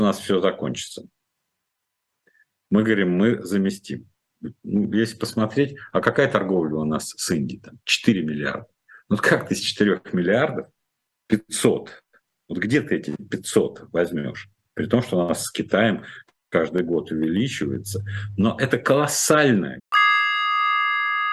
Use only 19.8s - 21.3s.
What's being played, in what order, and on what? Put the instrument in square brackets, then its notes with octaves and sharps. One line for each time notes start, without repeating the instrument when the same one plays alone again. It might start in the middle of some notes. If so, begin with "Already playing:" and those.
[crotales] D6 D#6 G#6 C7